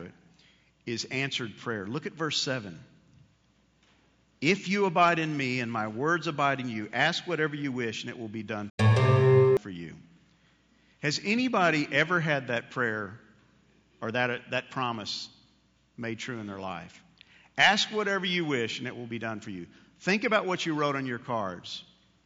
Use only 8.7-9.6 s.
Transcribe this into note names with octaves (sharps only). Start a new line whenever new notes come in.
A2
C3